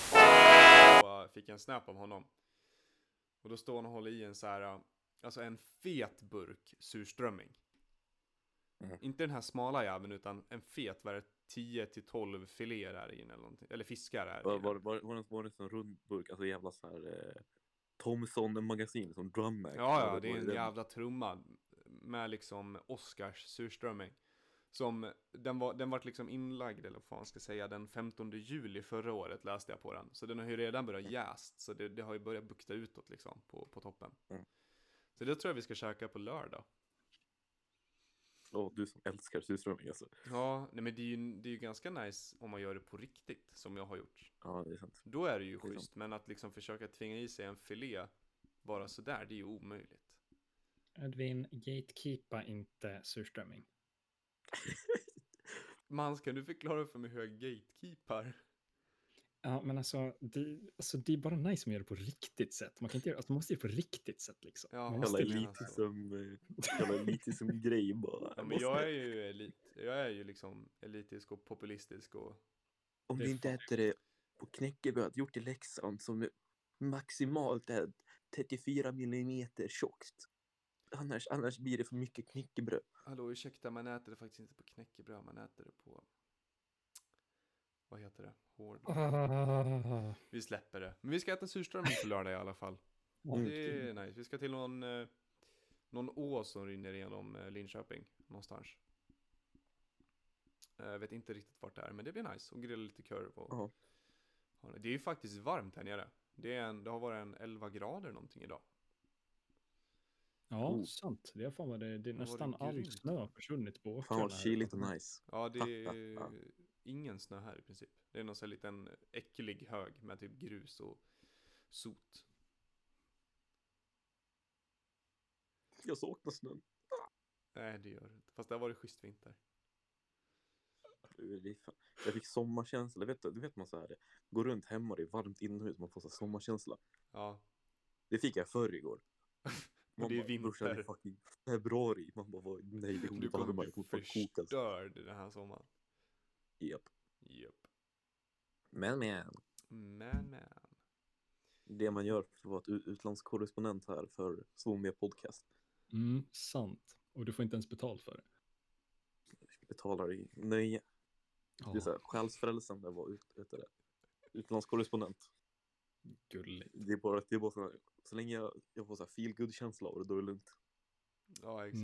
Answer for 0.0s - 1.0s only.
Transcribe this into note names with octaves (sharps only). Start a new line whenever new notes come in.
F#2 C#3 E3 G#3 B3 A4
E4